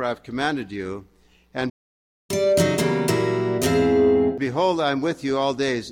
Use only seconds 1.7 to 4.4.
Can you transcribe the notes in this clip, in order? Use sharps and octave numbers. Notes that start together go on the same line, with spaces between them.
G3 D5
C#3 F#3 C#4 D#4
C#3 E3 F#3 G3 A#3 B3
A#2 F#3 G3 A#3 E4 F#4
E2 G#2 C4 E4 G#4 F5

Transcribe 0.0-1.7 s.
I have commanded you. And